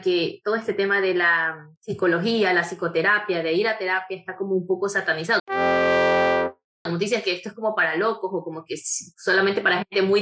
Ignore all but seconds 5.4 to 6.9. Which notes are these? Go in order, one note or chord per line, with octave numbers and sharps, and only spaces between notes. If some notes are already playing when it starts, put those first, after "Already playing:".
F2 G4